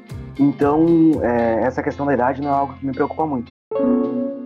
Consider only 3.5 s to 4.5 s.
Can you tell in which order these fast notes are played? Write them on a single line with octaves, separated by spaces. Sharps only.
A4 C#5 C#4 B3 F4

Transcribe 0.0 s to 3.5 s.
Então, é, essa questão da idade não é algo que me preocupa muito.